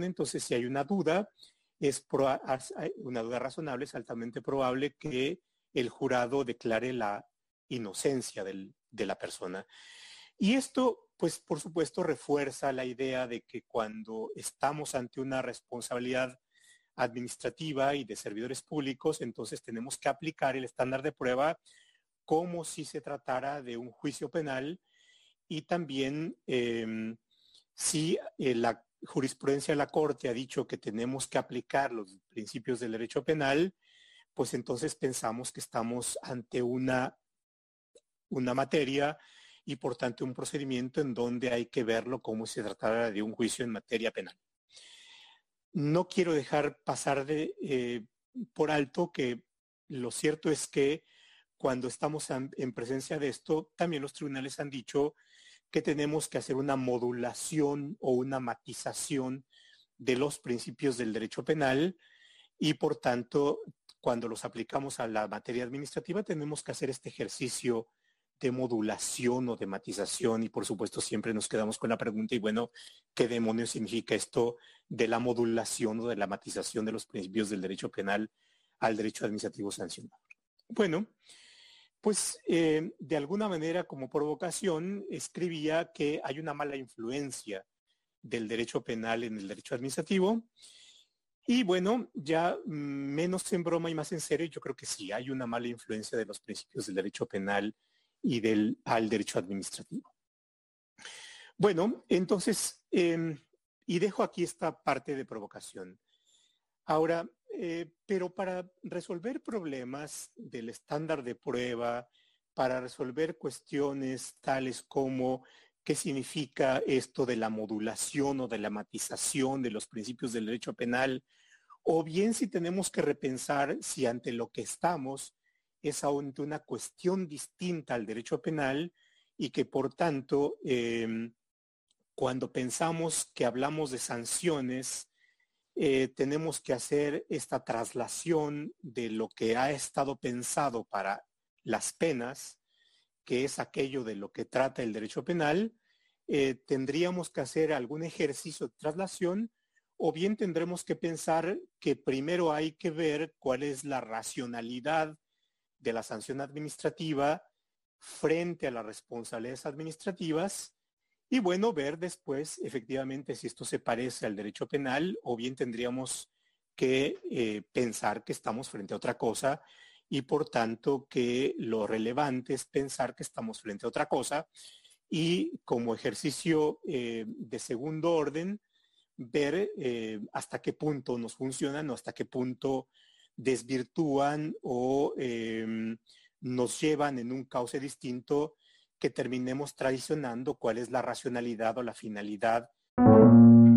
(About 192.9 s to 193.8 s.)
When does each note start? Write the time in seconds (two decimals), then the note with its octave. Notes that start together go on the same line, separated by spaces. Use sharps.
192.98 B3
193.06 A2
193.14 A3
193.22 A#2